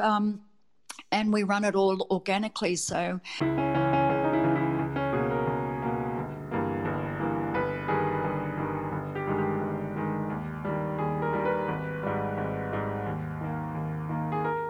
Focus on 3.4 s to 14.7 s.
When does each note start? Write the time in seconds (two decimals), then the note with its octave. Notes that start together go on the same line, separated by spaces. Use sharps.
3.41 C#2 E4
3.58 C#4
3.75 C#3 E3 C#4
3.93 C#4
4.09 C#2 C#4
4.24 D#4
4.33 E4
4.44 C#3 E3
4.56 E4
4.79 C#2
4.96 C#4
5.13 B2 A#3 G#4
5.31 A#4
5.47 C#2
5.82 B2 A#3
6.17 G1
6.51 G2 E3 A#3
6.85 G1
7.20 G2 E3 A#3
7.54 G1 B4
7.88 G2 D#3 G#4
8.24 G1
8.58 G2 D#3
8.92 G1
9.15 G4
9.27 G2 D#3 G#3
9.38 G4
9.61 G1
9.96 G2 D#3 G#3
10.30 D#2
10.65 D#3 G3
10.99 D#2 G#4
11.22 A#4
11.33 D#3 G3
11.45 B4
11.68 G#1
12.03 G#2 G3
12.38 G#1
12.72 G#2 G3
13.06 D#2
13.41 D#3 A#3
13.75 D#2
14.09 D#3 A#3
14.32 G#4
14.44 A#4